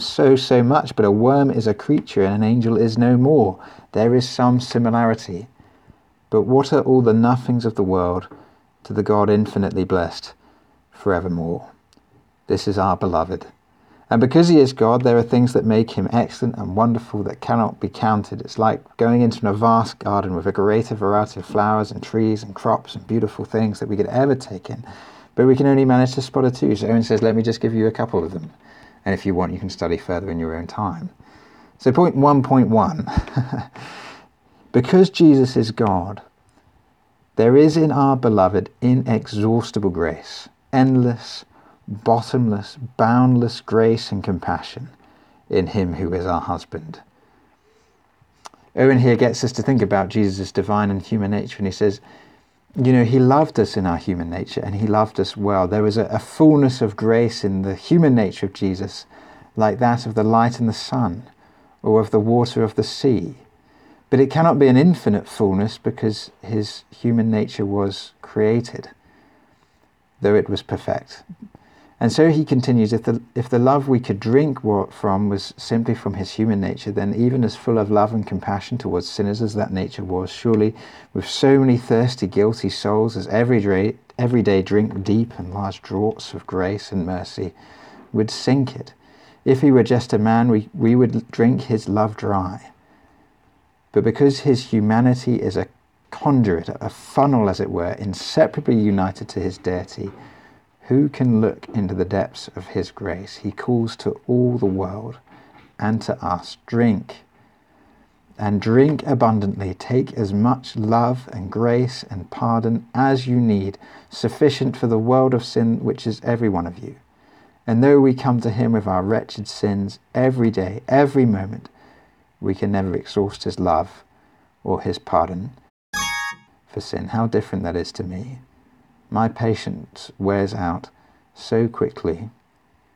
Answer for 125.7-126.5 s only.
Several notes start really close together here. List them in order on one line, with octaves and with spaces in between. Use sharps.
G#5 D#6 C#6 A#5